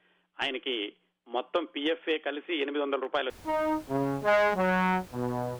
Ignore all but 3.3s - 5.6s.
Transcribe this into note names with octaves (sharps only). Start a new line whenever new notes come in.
D#4
C#3
G#3
F#3
B2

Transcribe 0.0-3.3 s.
ఆయనకి మొత్తం పిఎఫ్ఏ కలిసి ఎనిమిది వందల రూపాయలు